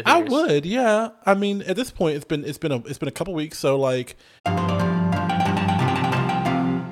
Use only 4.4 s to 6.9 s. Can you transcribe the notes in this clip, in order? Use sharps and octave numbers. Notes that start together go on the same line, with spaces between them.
G2 F3 F5
C5
D5
G2 F3
G2 F3 F5
G5
G5
G2 F3 A5
A5
G5
C2 C3 F3 A5
G5
A5
G5
C2 C3 F3 A5
G5
C2 C3 F3 F5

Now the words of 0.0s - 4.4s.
I would, yeah. I mean, at this point, it's been it's been a it's been a couple weeks, so like,